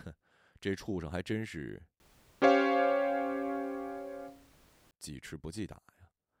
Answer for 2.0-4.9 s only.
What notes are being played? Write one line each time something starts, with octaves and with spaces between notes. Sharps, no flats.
C#4 G4 C5 C#5 F5